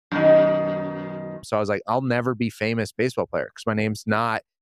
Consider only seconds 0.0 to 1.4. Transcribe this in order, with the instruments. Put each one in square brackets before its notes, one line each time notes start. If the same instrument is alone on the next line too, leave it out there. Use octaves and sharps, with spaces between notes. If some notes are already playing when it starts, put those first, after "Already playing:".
[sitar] F#2 B2 D#3